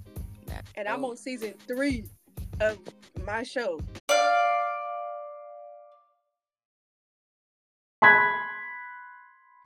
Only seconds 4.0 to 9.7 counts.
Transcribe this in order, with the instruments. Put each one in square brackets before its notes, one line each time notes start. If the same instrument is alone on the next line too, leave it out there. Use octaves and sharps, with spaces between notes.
[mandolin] D5 F5
[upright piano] B5 C6 F#6 G#6 B6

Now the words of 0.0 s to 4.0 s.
and I'm on season three of my show.